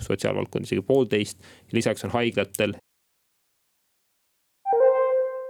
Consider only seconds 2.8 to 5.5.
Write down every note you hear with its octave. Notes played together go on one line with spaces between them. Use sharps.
G5
A#4
C5